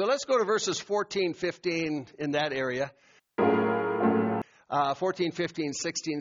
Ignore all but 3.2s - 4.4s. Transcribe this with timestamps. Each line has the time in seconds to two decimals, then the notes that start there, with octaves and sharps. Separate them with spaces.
3.38 A2 F#3 A3 C#4 F4 G#4 A#4
4.00 A2 F#3 A3 C#4 F4